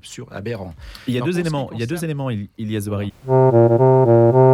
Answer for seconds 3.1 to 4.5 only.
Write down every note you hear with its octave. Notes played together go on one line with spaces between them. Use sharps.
C3
A#2
A#2
C3
A#2
C3